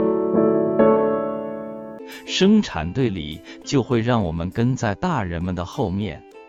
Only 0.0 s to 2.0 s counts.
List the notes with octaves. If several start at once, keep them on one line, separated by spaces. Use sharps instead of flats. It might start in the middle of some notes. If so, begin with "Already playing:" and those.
Already playing: F#3 A3 E4 A4 D5
F#3 A3 E4 A4 D5
A3 D4 A4 C#5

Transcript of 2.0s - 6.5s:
生产队里就会让我们跟在大人们的后面，